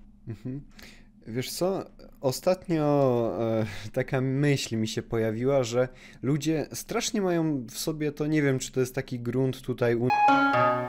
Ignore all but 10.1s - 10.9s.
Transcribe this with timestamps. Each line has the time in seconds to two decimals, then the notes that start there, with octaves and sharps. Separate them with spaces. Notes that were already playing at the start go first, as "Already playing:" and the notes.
Already playing: G#5
10.28 C#4
10.53 B2